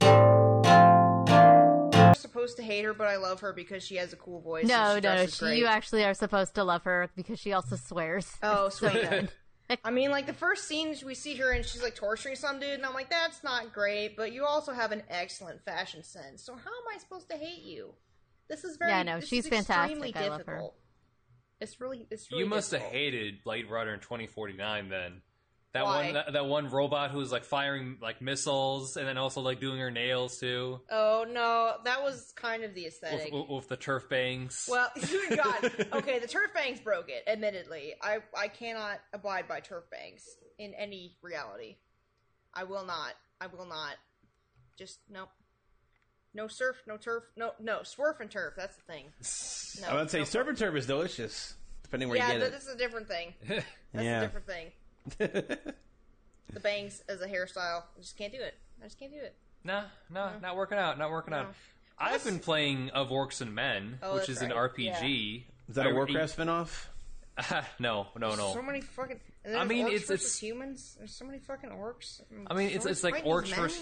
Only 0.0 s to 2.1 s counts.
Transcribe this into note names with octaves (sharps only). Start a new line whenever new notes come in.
A2 G3 C4
F3 C4 F4
E3 A#3 D4 F4
A2 F3 C4 E4